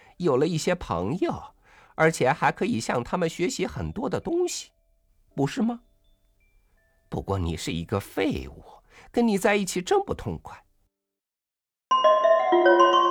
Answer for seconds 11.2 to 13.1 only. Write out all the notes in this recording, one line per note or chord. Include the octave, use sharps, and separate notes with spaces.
C6
D#5
E5
F#5
F4
C#5
C6
C#6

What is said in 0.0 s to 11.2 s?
有了一些朋友，而且还可以向他们学习很多的东西，不是吗？不过你是一个废物，跟你在一起真不痛快。